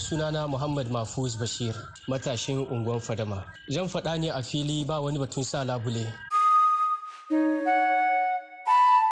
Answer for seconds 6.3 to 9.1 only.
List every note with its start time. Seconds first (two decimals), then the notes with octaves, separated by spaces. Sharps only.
6.32 D#6
7.30 D#4 C#5
7.66 F#5
8.67 A5 B5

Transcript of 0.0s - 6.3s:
Sunana muhammad mafuz bashir matashin unguwan fadama. Zan faɗa ne a fili ba wani batun sa labule.